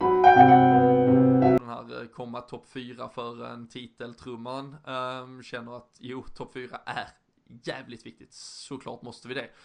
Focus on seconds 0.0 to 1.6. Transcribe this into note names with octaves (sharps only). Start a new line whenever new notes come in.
F#3 B5
G5
C3 G5
F#5
B3
C3
F#3 E5